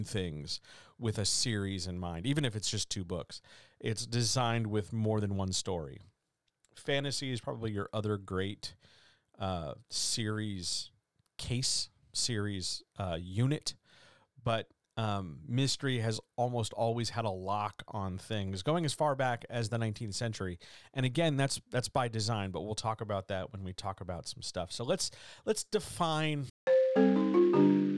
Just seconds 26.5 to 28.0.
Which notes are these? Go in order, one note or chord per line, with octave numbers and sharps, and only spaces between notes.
C5
G3 C4 A4
D#4
F4
D3 G3 D4 G4